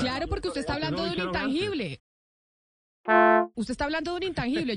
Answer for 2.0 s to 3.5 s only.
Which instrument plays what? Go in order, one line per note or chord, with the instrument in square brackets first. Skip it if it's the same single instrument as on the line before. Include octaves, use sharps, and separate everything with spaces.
[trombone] A3 [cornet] F4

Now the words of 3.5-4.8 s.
Usted está hablando de un intangible.